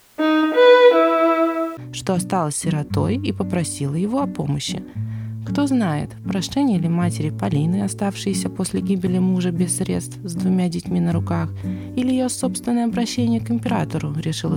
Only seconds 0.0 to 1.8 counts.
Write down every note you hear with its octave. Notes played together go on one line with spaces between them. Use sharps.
D#4
B4
E4